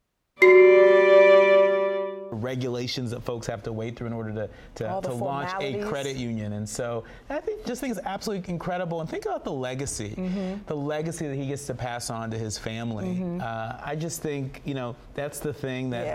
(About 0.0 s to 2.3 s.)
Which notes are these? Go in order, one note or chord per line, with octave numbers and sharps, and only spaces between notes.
G3 F#4 D5 C7